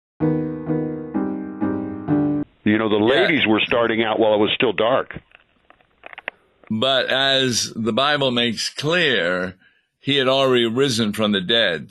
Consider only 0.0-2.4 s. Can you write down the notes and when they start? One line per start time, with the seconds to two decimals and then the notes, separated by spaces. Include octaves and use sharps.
0.20 D#2 D#3 B3
0.67 D#2 D#3 B3
1.14 G#2 G3 C4
1.61 G#2 G3 C4
2.08 D2 D3 G3 D4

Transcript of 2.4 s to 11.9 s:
You know, the Yeah. ladies were starting out while it was still dark. But as the Bible makes clear, he had already risen from the dead.